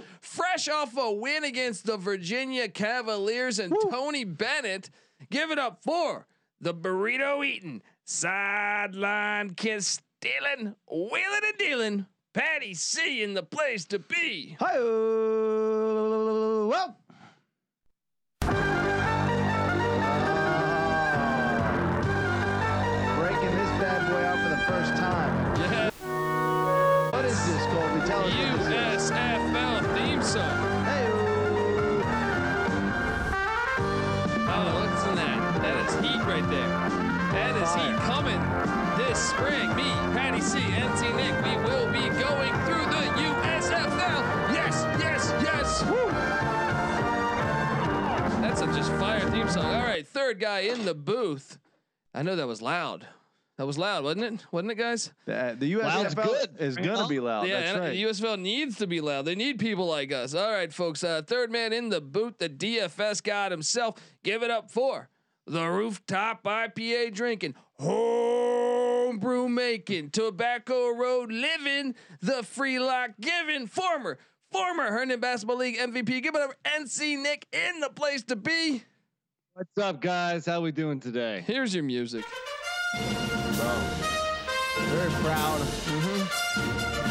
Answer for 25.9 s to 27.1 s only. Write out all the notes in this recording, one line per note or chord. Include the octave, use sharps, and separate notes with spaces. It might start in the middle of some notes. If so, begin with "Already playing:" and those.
D#3 B3 D#4 F#4
C#5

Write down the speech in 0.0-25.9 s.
fresh off a win against the Virginia Cavaliers and Tony Bennett. Give it up for the burrito eating, sideline kiss stealing, wheeling and dealing. Patty C in the place to be. Hi, well. Breaking this bad boy out for the first time. Yes.